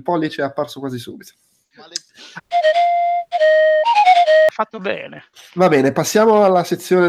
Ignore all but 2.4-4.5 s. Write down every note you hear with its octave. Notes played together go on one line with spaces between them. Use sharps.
F5
D#5
F5
F5
D#5
A#5
G#5
F#5
F5
D#5